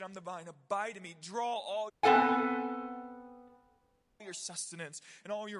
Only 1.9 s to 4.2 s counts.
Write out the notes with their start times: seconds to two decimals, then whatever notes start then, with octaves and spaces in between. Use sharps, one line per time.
2.03 B3 C4 A4 F#5 G#5